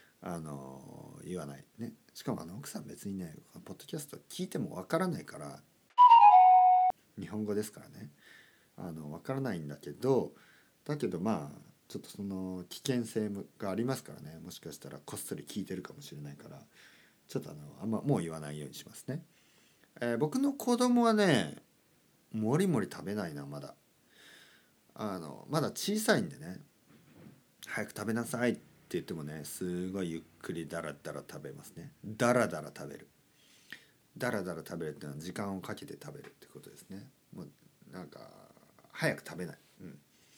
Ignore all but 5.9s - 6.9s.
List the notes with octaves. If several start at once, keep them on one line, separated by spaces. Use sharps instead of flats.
B5
A#5
G#5
F#5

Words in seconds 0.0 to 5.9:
あの言わないね。しかもあの奥さん別にねポッドキャスト聞いてもわからないから